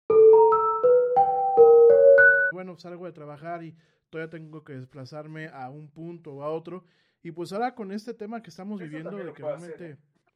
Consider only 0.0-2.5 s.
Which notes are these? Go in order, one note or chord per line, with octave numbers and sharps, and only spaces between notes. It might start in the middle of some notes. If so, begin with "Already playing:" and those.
A4
A#5
E6
B4
G5
A#4
C#5
F#6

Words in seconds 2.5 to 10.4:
bueno, salgo de trabajar y todavía tengo que desplazarme a un punto o a otro. Y pues ahora con este tema que estamos Eso viviendo, de que realmente